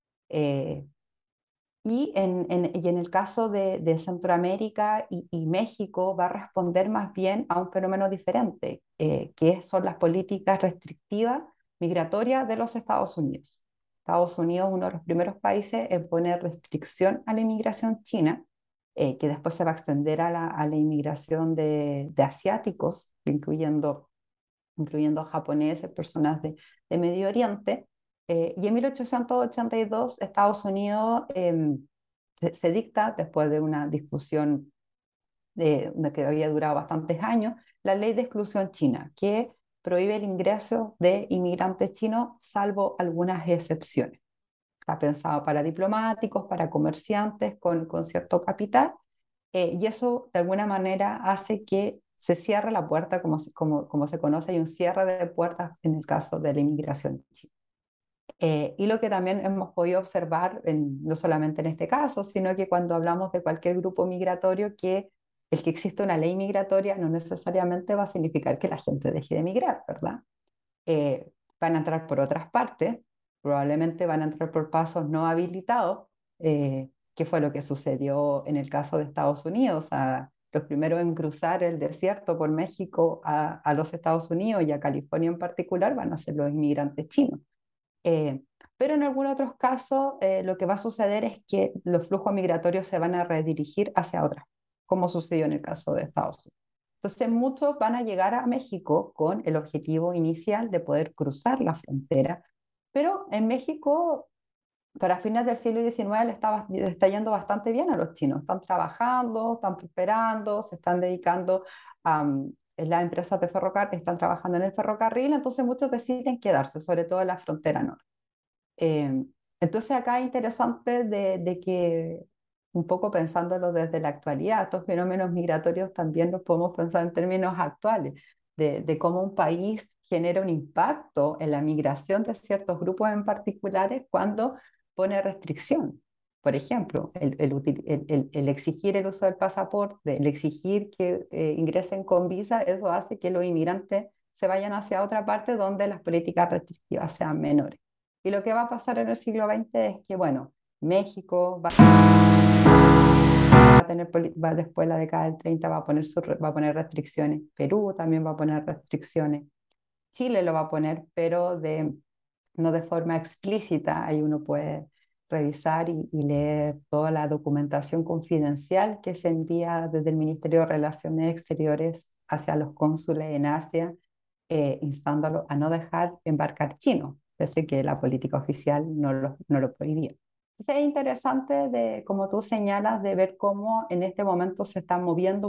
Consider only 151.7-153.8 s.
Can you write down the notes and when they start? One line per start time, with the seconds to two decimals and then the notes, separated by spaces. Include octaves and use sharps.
151.79 G#2 E3
152.65 C#2 C#3 E3
153.52 C#2 B2